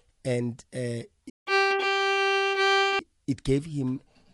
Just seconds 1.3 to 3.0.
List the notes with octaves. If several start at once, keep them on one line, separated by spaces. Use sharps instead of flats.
G4
G4
G4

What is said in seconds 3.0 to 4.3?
it, gave him